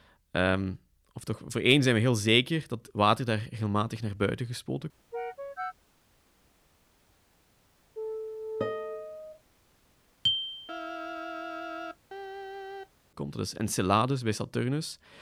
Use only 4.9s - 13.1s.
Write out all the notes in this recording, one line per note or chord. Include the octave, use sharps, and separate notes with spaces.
A#4 F#5
C#5
F#5 E6 G6
A4
D#5
G7
E4 F5
G4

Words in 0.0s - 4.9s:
um, of toch voor één zijn we heel zeker dat water daar regelmatig naar buiten gespoten